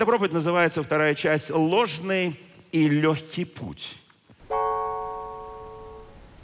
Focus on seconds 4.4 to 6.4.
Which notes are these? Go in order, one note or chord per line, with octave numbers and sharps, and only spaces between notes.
A4 C#5 F#5 G#5 A#5 C#6